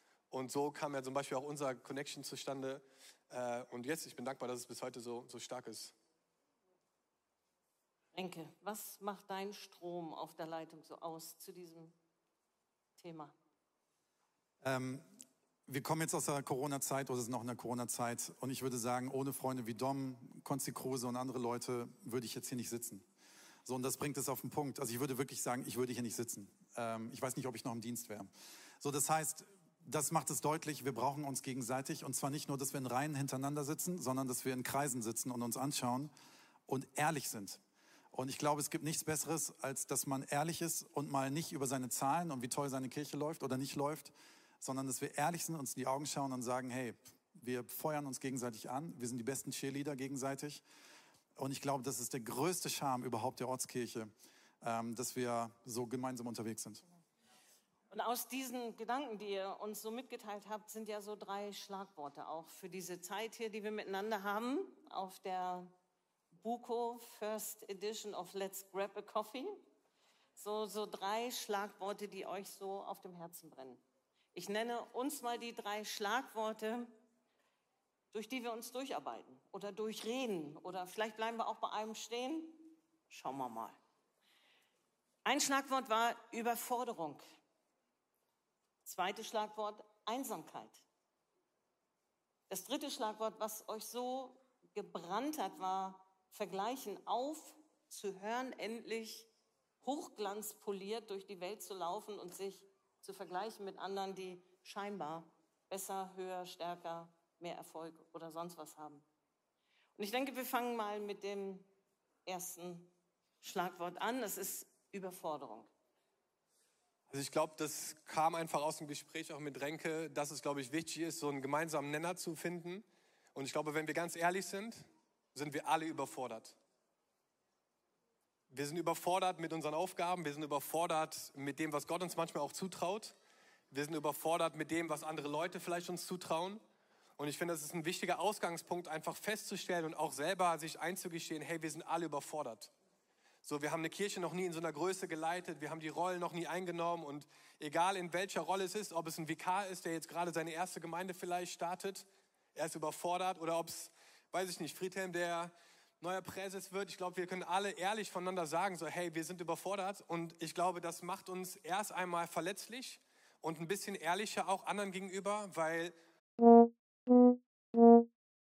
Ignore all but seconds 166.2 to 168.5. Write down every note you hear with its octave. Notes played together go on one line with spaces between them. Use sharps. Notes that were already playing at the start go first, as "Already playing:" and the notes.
A#3
B3
A#3